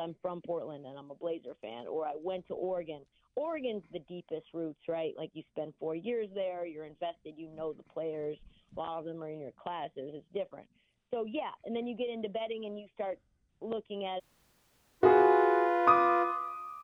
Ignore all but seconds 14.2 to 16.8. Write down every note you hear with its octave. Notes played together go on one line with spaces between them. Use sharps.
F4 F#4 G#4 B4
D6 D#6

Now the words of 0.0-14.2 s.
I'm from Portland and I'm a Blazer fan, or I went to Oregon. Oregon's the deepest roots, right? Like you spend four years there, you're invested, you know the players. A lot of them are in your classes. It's different. So yeah, and then you get into betting and you start looking at